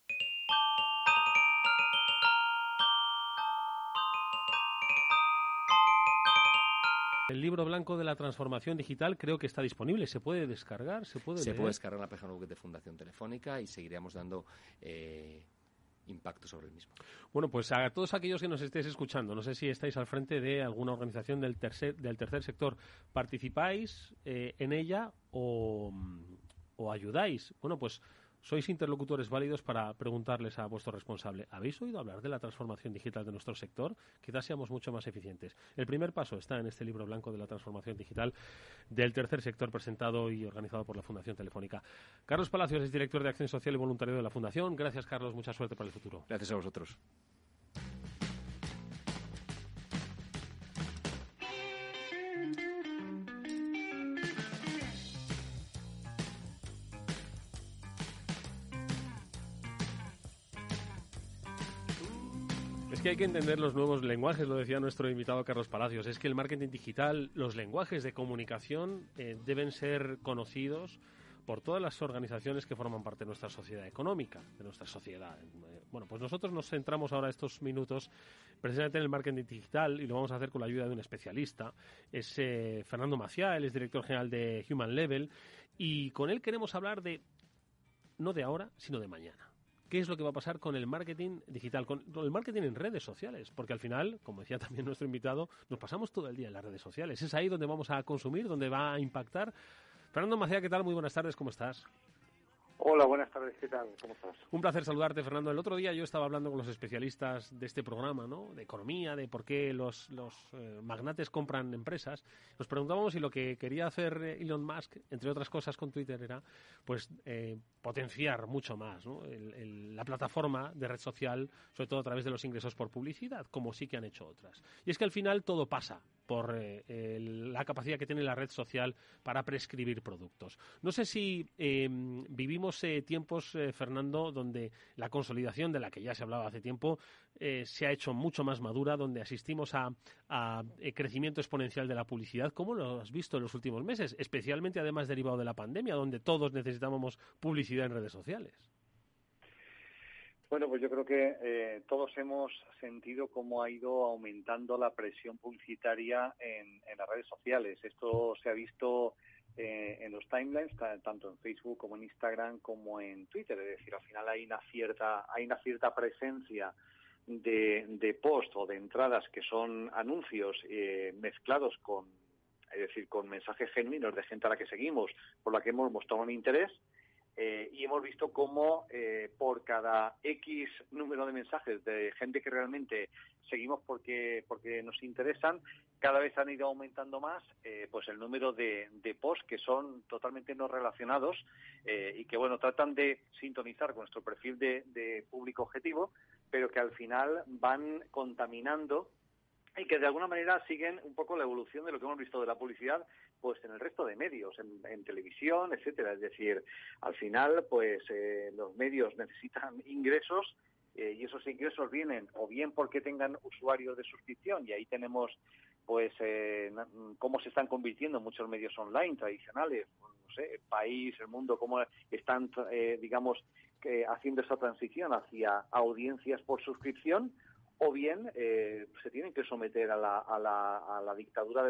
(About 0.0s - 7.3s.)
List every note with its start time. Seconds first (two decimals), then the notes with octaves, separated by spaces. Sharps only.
0.10 D#7
0.20 F7
0.49 A5 D6 G6 G7
0.78 F7
1.06 A#5 D#6 G6 D#7
1.16 F7
1.26 D#7
1.35 D7
1.64 A#5 F6 F7
1.79 D#7
1.93 G7
2.08 F7
2.22 A#5 F6 F7
2.79 A#5 D6 G6 G7
3.37 A5 D#6 G6
3.95 C6 D#6 G6 F7
4.14 D#7
4.33 F7
4.48 F7
4.53 A#5 D6 G6 D#7
4.82 D7
4.89 D#7
4.97 D7
5.10 A#5 D#6 G6
5.68 A5 C6 D#6 C7
5.87 D7
6.07 D#7
6.25 A#5 D#6 G6 G7
6.36 D7
6.45 D#7
6.54 F7
6.84 A#5 F6 D#7
7.13 D7